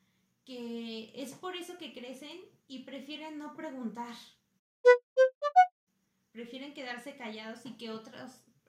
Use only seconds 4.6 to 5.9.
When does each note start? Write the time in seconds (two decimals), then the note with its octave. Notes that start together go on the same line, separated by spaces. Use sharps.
4.85 B4
5.17 C5
5.42 D5
5.55 F#5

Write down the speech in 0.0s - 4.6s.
que es por eso que crecen y prefieren no preguntar.